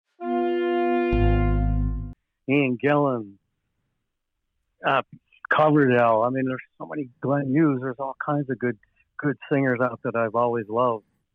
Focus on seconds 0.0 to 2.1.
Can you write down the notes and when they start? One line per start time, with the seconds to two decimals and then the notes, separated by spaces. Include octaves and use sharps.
0.22 B3 F4
1.12 G#1